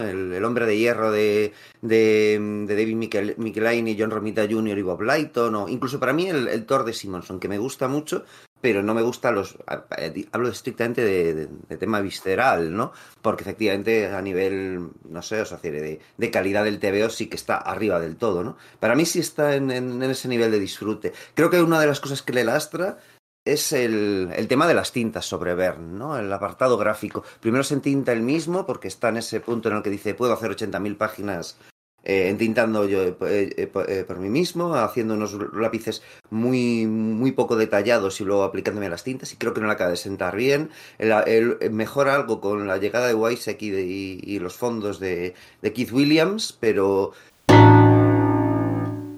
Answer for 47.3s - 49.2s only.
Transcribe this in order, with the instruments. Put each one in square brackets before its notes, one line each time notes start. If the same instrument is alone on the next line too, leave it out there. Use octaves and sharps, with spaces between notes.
[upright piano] A1 A#5 B6 [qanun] D4 F#4